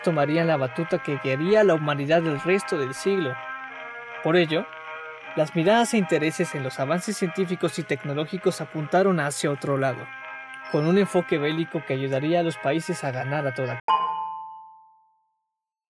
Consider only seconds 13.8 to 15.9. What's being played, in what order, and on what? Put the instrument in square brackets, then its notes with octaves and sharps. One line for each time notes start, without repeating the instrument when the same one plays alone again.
[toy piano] A5 C6